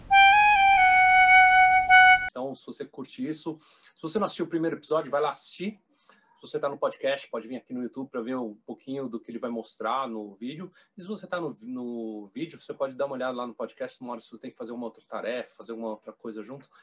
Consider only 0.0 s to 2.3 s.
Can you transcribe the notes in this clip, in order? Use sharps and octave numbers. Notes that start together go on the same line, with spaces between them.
G5
G#5
G5
F#5
F#5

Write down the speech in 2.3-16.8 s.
Então, se você curte isso, se você não assistiu o primeiro episódio, vai lá assistir. Se você está no podcast, pode vir aqui no YouTube para ver um pouquinho do que ele vai mostrar no vídeo. E se você está no, no, vídeo, você pode dar uma olhada lá no podcast, uma hora se você tem que fazer uma outra tarefa, fazer uma outra coisa junto,